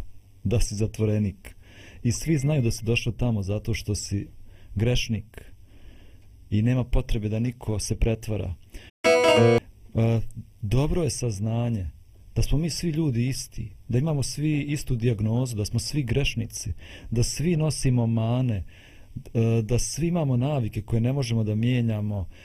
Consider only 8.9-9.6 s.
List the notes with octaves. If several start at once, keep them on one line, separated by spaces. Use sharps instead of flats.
B3 E4
E4
D#4
A#2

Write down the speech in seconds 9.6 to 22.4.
e, dobro je saznanje da smo mi svi ljudi isti da imamo svi istu dijagnozu da smo svi grešnici da svi nosimo mane da svi imamo navike koje ne možemo da mijenjamo